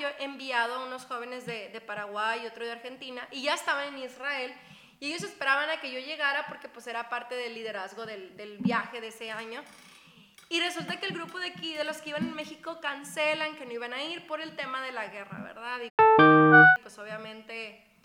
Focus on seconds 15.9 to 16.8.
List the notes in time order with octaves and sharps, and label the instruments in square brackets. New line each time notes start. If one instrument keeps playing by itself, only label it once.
[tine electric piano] A4 A5
D#3 D6 G6
[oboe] F#5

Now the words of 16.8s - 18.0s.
pues obviamente